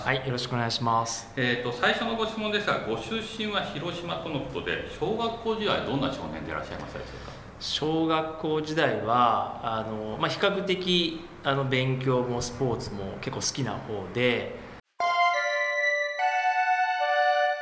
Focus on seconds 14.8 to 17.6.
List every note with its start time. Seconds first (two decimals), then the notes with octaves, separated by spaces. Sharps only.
15.00 F5 C6
15.34 D5 B6
16.19 F#5 A5
17.00 D5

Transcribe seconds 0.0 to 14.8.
はいよろしくお願いします。えっ、と最初のご質問ですがご出身は広島とのことで小学校時代どんな少年でいらっしゃいましたでしょうか？小学校時代はあの、まあ、比較的あの勉強もスポーツも結構好きな方で、